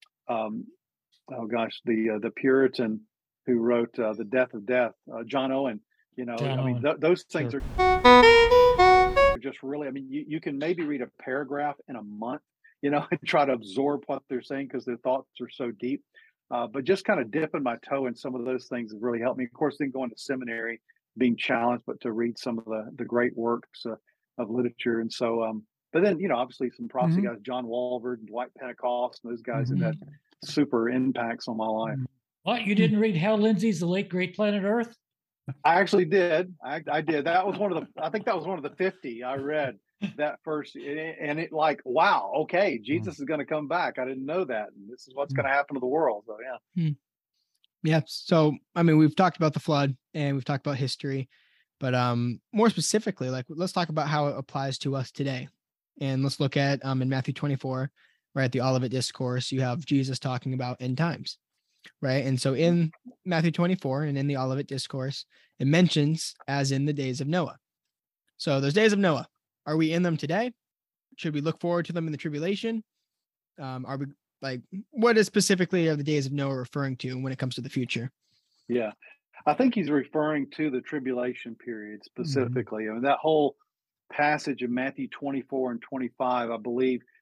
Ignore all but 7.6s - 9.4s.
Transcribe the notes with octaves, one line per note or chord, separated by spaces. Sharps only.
F#4
B3
A#4
B4
F#4
C#5